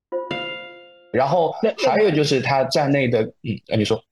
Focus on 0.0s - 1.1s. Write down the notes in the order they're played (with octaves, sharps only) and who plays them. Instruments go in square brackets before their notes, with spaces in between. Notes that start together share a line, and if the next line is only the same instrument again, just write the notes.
[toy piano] F4 C5
[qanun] F5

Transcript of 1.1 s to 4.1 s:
然后还有就是它站内的，嗯，哎，你说。